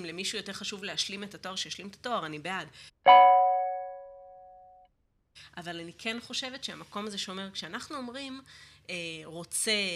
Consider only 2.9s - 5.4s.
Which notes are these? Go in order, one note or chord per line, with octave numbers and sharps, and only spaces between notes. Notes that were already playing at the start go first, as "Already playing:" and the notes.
C#5 F#5 B5